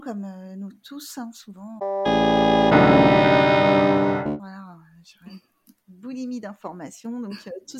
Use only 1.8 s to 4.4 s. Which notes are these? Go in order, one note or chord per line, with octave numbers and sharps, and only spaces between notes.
G3
A1 G#4
C2 F#2 D3 D#4
G2
D2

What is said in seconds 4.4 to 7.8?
voilà, une boulimie d'informations. Donc, euh, tout,